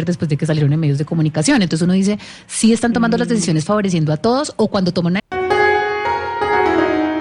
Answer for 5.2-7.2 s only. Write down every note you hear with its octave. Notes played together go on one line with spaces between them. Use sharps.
F#4
G#4
A#4
G#4
F#4
E4
D#4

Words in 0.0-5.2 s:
después de que salieron en medios de comunicación. Entonces uno dice, sí están tomando las decisiones favoreciendo a todos o cuando toman una